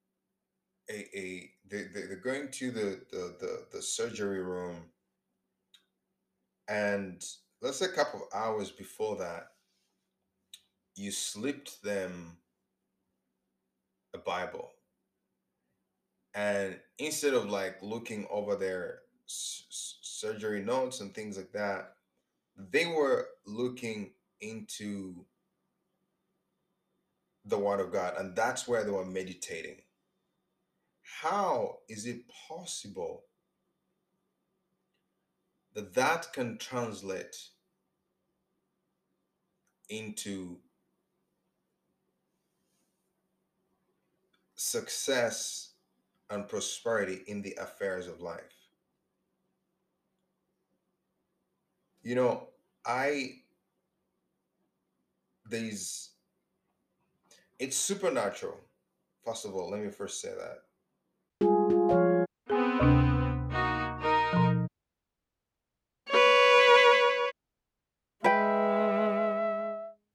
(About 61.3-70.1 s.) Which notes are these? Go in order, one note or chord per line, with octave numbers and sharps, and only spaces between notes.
G3 G#3 F4 G#4
F4
F3 C#5 F5
B3 C4 G#4 G#5
D2 C3 D4
A#3 D#4 F#4
D#4 A#4
B2 F3
B4 C#5
G#3 B4 E5 G5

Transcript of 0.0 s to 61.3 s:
a, a they, they, they're going to the, the the the surgery room. And let's say a couple of hours before that you slipped them a bible and instead of like looking over their s- surgery notes and things like that they were looking into the word of god and that's where they were meditating. How is it possible that that can translate into success and prosperity in the affairs of life. You know i these, it's supernatural. First of all let me first say that.